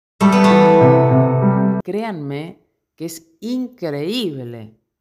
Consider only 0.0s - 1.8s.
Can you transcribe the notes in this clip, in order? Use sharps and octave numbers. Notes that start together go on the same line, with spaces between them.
G3 A3
B3
A3
E3
C3
C3
G3